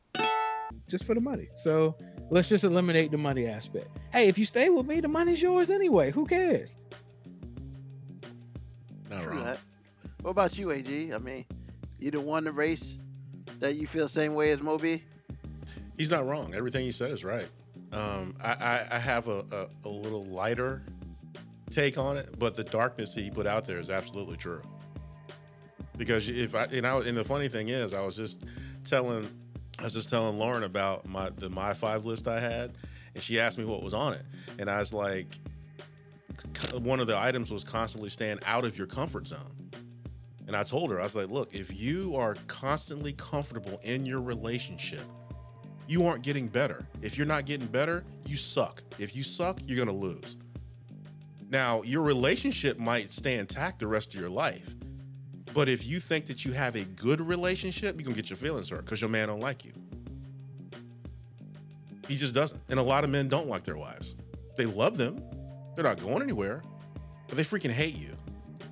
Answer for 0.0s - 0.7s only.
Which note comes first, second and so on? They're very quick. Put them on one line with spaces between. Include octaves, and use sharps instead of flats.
F#5 A4 E5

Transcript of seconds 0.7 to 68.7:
just for the money. So let's just eliminate the money aspect. Hey, if you stay with me, the money's yours anyway. Who cares? Not True wrong. that. What about you, AG? I mean, you the one the race that you feel the same way as Moby? He's not wrong. Everything he said is right. Um, I, I, I have a, a, a little lighter take on it, but the darkness that he put out there is absolutely true. Because if I, you know, and the funny thing is, I was just telling, I was just telling Lauren about my the my five list I had, and she asked me what was on it, and I was like, one of the items was constantly staying out of your comfort zone. And I told her, I was like, look, if you are constantly comfortable in your relationship, you aren't getting better. If you're not getting better, you suck. If you suck, you're going to lose. Now, your relationship might stay intact the rest of your life. But if you think that you have a good relationship, you're going to get your feelings hurt because your man don't like you. He just doesn't. And a lot of men don't like their wives. They love them. They're not going anywhere, but they freaking hate you